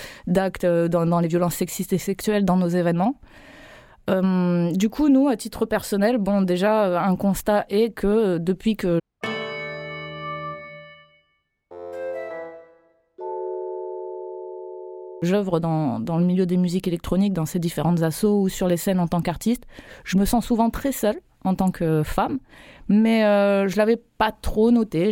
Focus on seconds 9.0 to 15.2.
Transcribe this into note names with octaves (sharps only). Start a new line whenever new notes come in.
D#2 A3 D5 A6 C#7 F#7
F2
C5
E5
E3
F#4 A4 C5 D#5 A5